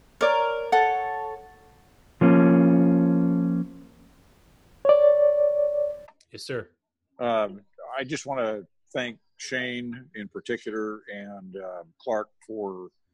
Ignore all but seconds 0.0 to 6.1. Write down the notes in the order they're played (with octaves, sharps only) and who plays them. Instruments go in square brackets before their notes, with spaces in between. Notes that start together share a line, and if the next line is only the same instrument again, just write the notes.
[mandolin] A#4 [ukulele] C#5 D5
[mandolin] A4 C#5 [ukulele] F#5
[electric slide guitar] F3 A#3 C#4
[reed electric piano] C#5 D5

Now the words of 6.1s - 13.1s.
Yes, sir. Um, I just want to thank Shane in particular and uh, Clark for